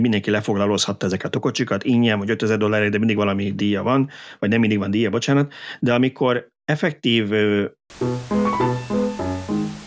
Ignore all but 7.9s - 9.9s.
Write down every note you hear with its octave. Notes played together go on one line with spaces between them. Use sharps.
B2
G#3 B3
C#6
B5
B2 A5
G#3 B3
F#2
D#3 G#3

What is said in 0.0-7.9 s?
mindenki lefoglalózhatta ezeket a kocsikat, ingyen, vagy 5000 dollárért, de mindig valami díja van, vagy nem mindig van díja, bocsánat, de amikor effektív